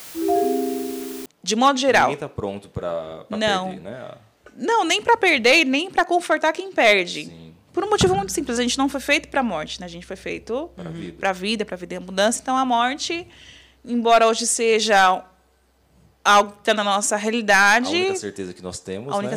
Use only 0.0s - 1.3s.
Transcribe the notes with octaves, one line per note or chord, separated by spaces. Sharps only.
E4
G4
F5
G#4
C4